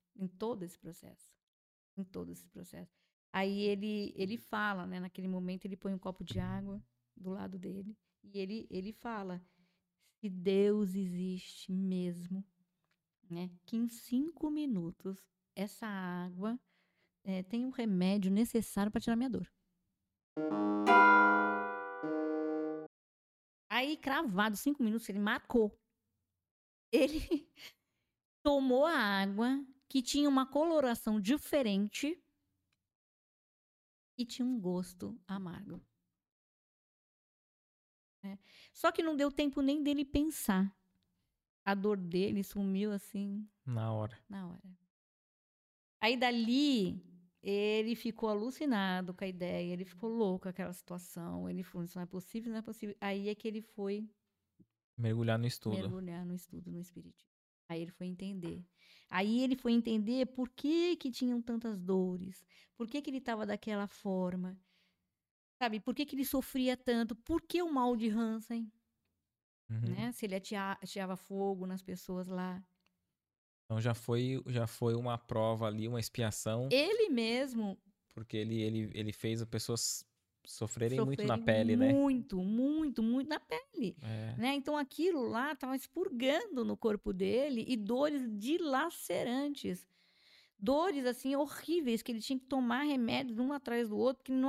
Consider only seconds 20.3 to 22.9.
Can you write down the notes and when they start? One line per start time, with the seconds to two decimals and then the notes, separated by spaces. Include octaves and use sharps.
20.36 D#3
20.51 G#2
20.87 G4 B4 F5
22.03 D#3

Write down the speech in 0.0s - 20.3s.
em todo esse processo. Em todo esse processo. Aí ele ele fala, né, naquele momento ele põe um copo de água do lado dele e ele ele fala: "Se Deus existe mesmo, né, que em cinco minutos essa água é, tem um remédio necessário para tirar minha dor.